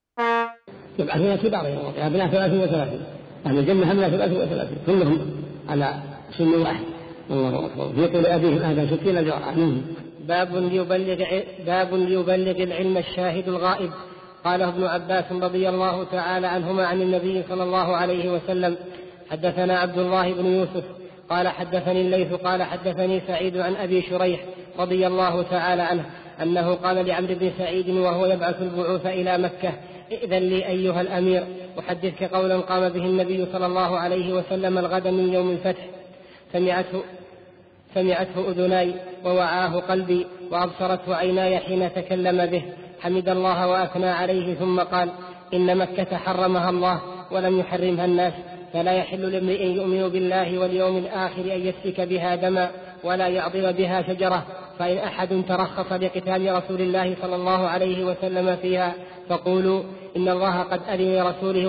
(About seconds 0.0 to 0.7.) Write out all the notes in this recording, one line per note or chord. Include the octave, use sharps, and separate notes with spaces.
A#3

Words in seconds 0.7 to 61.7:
يبعثون كبار يوم القيامة ابناء 33 أهل الجنة ابناء 33 كلهم على سن واحد. الله أكبر. في قول أبيهم اهدى ستين ذراعا باب ليبلغ باب ليبلغ العلم الشاهد الغائب. قاله ابن عباس رضي الله تعالى عنهما عن النبي صلى الله عليه وسلم حدثنا عبد الله بن يوسف قال حدثني الليث قال حدثني سعيد عن أبي شريح رضي الله تعالى عنه أنه قال لعمرو بن سعيد وهو يبعث البعوث إلى مكة ائذن لي أيها الأمير أحدثك قولا قام به النبي صلى الله عليه وسلم الغد من يوم الفتح. سمعته سمعته أذناي ووعاه قلبي وأبصرته عيناي حين تكلم به. حمد الله وأثنى عليه ثم قال إن مكة حرمها الله ولم يحرمها الناس. فلا يحل لامرئ يؤمن بالله واليوم الآخر أن يسفك بها دما ولا يعضل بها شجرة. فإن أحد ترخص لقتال رسول الله صلى الله عليه وسلم فيها فقولوا إن الله قد أذن لرسوله